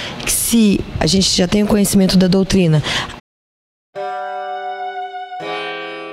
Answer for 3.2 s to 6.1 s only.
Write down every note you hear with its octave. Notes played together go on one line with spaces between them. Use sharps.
G3 F#5
E3 G#3 C4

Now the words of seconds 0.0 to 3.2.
Se a gente já tem o conhecimento da doutrina,